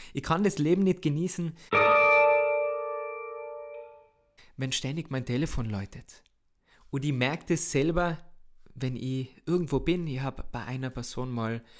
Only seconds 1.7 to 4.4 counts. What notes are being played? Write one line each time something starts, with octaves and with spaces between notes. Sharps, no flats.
A4 A#4 D5 A5 D#6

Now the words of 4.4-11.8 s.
wenn ständig mein Telefon läutet. Und ich merke das selber, wenn ich irgendwo bin, ich habe bei einer Person mal